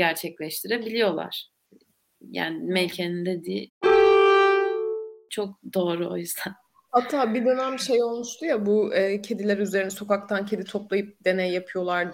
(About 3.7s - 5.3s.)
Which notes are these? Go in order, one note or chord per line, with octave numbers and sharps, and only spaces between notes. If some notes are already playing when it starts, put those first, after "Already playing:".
F#4 G4 A4